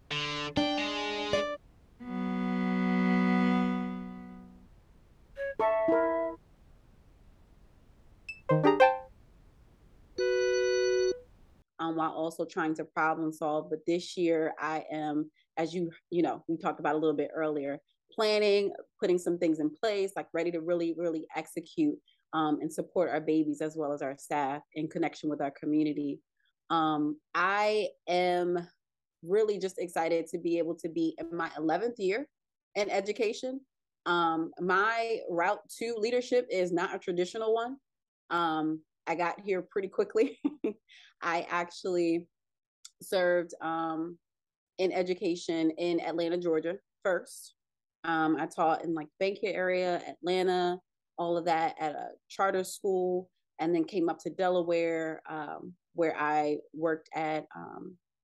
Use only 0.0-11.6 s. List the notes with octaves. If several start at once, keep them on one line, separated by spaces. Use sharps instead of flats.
D3
D4 G5
G#3
D5
F#3 B3
C#5
A4 E5 C#6
E4 A#4
E7
D#3 C5
D4 G4 G#4 A#5
C5 G5 A5
F#4 B4